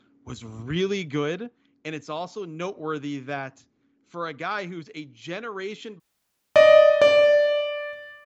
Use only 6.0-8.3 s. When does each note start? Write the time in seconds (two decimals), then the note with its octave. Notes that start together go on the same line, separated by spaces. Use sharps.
6.56 D5 D#5
7.02 D5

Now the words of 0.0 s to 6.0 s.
was really good, and it's also noteworthy that for a guy who's a generation